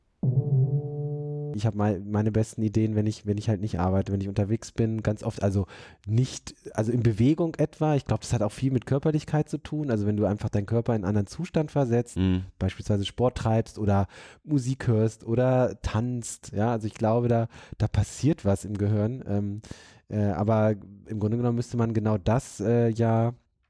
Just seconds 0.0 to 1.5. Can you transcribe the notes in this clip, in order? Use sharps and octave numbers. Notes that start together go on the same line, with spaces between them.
B2
D3
C3
D3